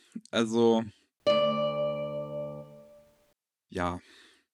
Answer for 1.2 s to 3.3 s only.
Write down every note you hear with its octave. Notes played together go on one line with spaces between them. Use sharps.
D2 D5